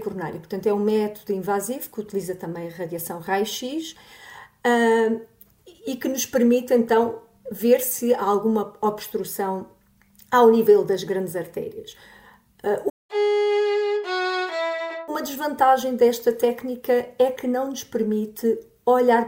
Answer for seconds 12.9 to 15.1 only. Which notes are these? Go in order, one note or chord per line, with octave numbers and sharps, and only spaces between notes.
G#4
F#4
E4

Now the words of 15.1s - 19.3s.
uma desvantagem desta técnica é que não nos permite olhar